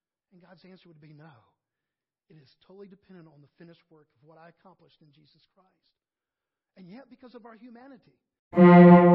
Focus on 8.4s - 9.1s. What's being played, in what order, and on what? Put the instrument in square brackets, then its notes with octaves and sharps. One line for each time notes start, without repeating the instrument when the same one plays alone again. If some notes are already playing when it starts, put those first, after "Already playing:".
[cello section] F3